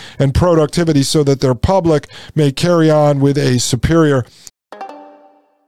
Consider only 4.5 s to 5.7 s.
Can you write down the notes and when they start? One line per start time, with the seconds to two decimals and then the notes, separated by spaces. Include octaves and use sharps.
4.72 G#3
4.81 G4
4.89 D4